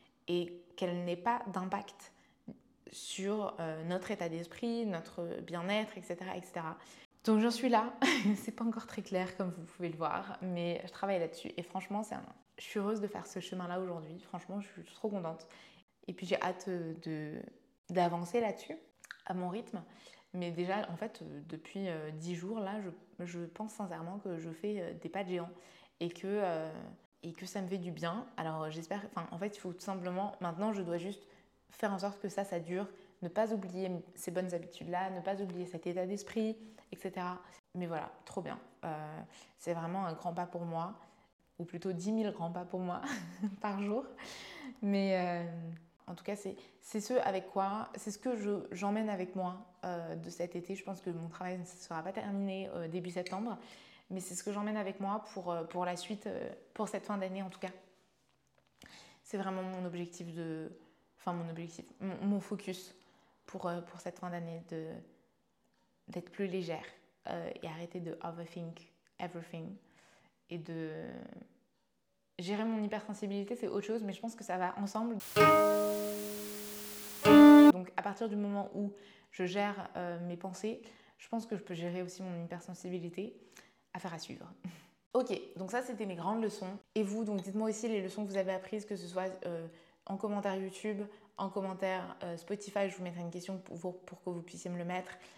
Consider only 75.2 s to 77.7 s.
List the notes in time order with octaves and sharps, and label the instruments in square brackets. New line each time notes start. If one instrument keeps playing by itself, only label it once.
[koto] G#3 D#4
[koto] G#3 [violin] D4